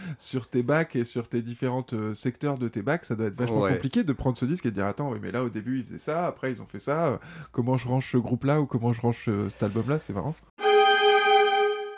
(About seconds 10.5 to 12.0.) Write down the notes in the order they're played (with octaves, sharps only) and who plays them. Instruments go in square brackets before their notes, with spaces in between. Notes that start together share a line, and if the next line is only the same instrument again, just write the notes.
[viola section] G#4 G5